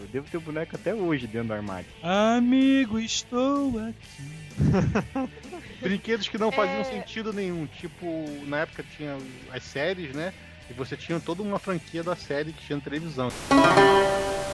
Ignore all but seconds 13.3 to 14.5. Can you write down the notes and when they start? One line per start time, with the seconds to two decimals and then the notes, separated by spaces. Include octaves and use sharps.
13.51 C#4
13.57 E4
13.64 F3
13.70 F#3
13.77 G3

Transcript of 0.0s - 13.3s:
Eu devo ter o boneco até hoje dentro do armário. Amigo, estou aqui. Brinquedos que não faziam É. sentido nenhum. Tipo, na época tinha as séries, né? E você tinha toda uma franquia da série que tinha na televisão.